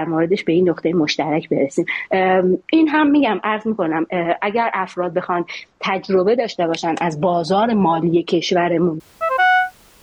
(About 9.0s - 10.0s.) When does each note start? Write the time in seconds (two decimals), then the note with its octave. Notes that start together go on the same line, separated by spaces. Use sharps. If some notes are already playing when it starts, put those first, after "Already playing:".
9.22 E5
9.30 C5
9.38 F#5